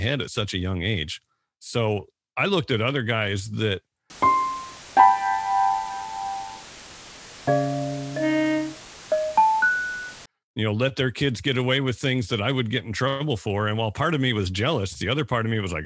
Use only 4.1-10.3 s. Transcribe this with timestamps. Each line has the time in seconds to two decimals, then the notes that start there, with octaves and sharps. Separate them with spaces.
4.22 C6
4.97 G5 A5 B5
7.47 C#3 G#4 D5 F5
8.16 D#4 D#5
9.12 D#5
9.37 A5
9.62 F#6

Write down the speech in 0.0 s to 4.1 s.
head at such a young age. So i looked at other guys that